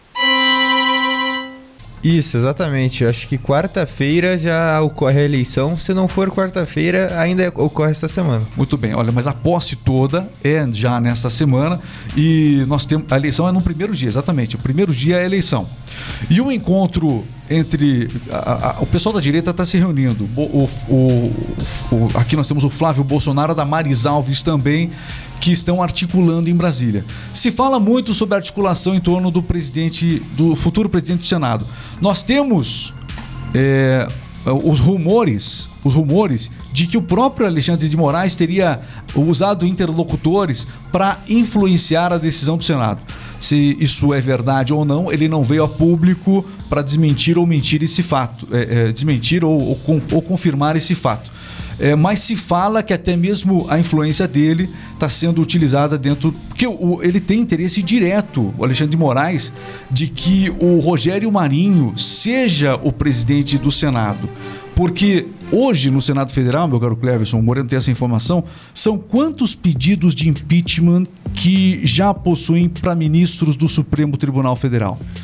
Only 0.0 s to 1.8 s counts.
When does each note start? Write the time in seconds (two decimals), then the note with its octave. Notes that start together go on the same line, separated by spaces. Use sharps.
0.16 C4 B5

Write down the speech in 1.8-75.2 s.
Isso, exatamente. Eu acho que quarta-feira já ocorre a eleição. Se não for quarta-feira, ainda ocorre essa semana. Muito bem. Olha, mas a posse toda é já nesta semana e nós temos a eleição é no primeiro dia, exatamente. O primeiro dia é a eleição. E o encontro entre. a- a- o pessoal da direita está se reunindo. O- o- o- aqui nós temos o Flávio Bolsonaro, a Damaris Alves também, que estão articulando em Brasília. Se fala muito sobre a articulação em torno do presidente, do futuro presidente do Senado. Nós temos é, os rumores, os rumores de que o próprio Alexandre de Moraes teria usado interlocutores para influenciar a decisão do Senado. Se isso é verdade ou não, ele não veio a público para desmentir ou mentir esse fato, é, é, desmentir ou, ou ou confirmar esse fato. É, mas se fala que até mesmo a influência dele está sendo utilizada dentro. Porque o- ele tem interesse direto, o Alexandre de Moraes, de que o Rogério Marinho seja o presidente do Senado. Porque hoje no Senado Federal, meu caro Cleverson, o Moreno tem essa informação, são quantos pedidos de impeachment que já possuem para ministros do Supremo Tribunal Federal?